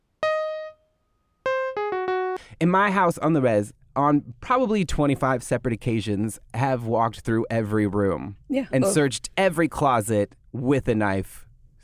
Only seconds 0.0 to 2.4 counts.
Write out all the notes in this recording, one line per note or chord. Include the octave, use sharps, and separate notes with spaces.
D#5
C5
G#4
F#4
F#4